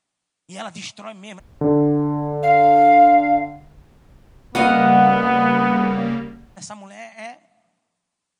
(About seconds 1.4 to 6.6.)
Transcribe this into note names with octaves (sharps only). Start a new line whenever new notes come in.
D3
F5
C#3 G3 A#3 B3 D#5 F5 F#5